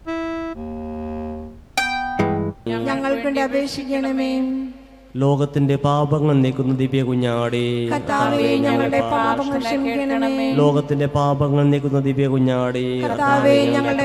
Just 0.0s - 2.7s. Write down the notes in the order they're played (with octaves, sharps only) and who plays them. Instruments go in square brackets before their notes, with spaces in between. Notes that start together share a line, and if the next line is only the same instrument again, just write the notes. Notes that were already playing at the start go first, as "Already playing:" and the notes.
[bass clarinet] E4
D#2
[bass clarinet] B3 [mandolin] G5
[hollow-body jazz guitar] G2 E3 G#3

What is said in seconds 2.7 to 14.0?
ഞങ്ങൾക്ക് വേണ്ടി അപേക്ഷിക്കണമേ. ലോകത്തിന്റെ പാപങ്ങൾ നീക്കുന്ന ദിവ്യ കുഞ്ഞാടേ. ഞങ്ങളുടെ പാപങ്ങൾ ക്ഷമിക്കണമേ. ലോകത്തിന്റെ പാപങ്ങൾ നീക്കുന്ന ദിവ്യ കുഞ്ഞാടേ. ഞങ്ങളുടെ